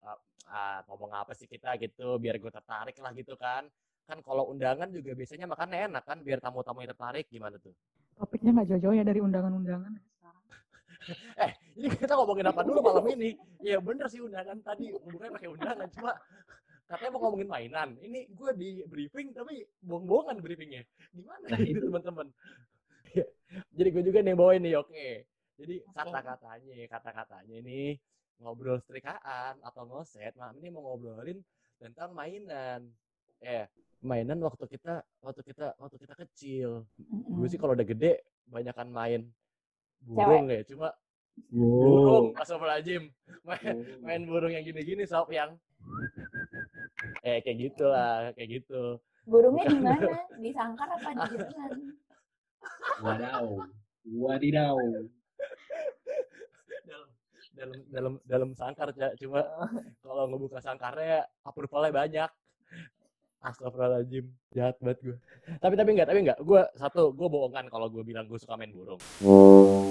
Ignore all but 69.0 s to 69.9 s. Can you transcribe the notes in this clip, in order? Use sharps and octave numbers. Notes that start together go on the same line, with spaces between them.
G2